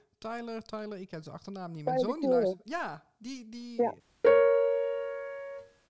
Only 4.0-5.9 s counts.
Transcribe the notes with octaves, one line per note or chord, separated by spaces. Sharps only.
A#4 C#5